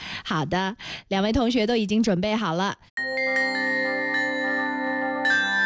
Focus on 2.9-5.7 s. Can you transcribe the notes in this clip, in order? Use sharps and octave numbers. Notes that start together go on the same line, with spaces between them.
C3 A#6
C3
C7
G3
D4 A#6
C3 A6
C3
G3
D4
C3 A6
C3
G3
D4
C3
C3
G3
D4
A6
G2 G6
E4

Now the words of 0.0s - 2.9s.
好的，两位同学都已经准备好了。